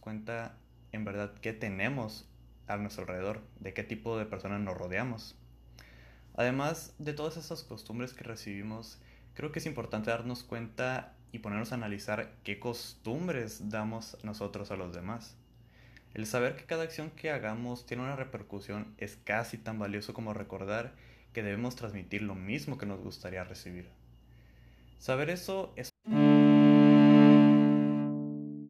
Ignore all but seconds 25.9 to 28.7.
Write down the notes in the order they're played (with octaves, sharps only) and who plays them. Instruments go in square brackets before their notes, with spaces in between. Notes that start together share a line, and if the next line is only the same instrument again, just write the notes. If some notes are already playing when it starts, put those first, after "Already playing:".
[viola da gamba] D3 A3